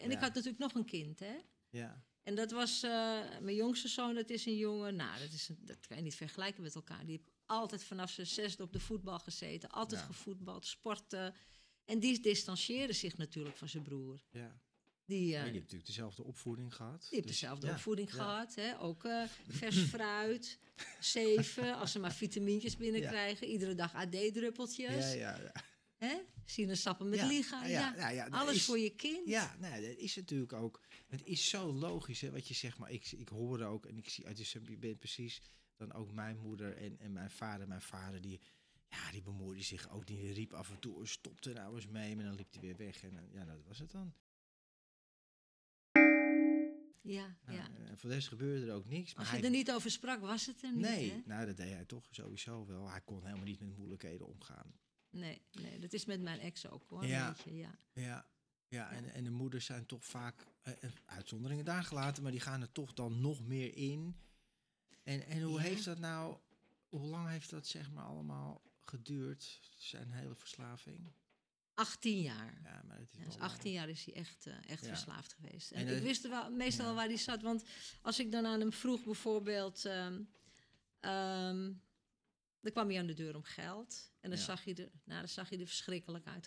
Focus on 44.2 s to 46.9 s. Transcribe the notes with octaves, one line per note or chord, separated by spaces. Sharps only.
C#4 D#4 D5 A#6 C7 D7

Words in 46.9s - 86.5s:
ja, Ja, ja. En voor de rest gebeurde er ook niks. Maar Als je hij, er niet over sprak, was het er niet. nee, Hè? nou, dat deed hij toch sowieso wel. Hij kon helemaal niet met moeilijkheden omgaan. Nee, nee, dat is met mijn ex ook hoor. Ja. Weet je, ja. Ja, ja en, en de moeders zijn toch vaak eh, eh, uitzonderingen daar gelaten, maar die gaan er toch dan nog meer in. En, en hoe Ja. heeft dat nou, hoe lang heeft dat zeg maar allemaal geduurd, zijn hele verslaving? 18 jaar. Ja, maar het is Ja, dus wel 18 jaar is hij echt, eh, echt Ja. verslaafd geweest. En ik wist wel, meestal wel waar hij zat. Want als ik dan aan hem vroeg bijvoorbeeld... ehm, ehm, dan kwam hij aan de deur om geld. En dan, zag, hij er, nou, dan zag hij er verschrikkelijk uit.